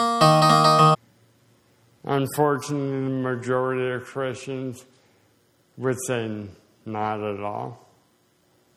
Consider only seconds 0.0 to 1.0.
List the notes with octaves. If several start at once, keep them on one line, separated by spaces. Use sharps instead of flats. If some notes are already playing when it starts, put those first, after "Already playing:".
Already playing: A#3
D#3 D#4
D#4
A#3
D#4
D#3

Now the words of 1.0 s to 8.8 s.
Unfortunately, the majority of Christians would say not at all.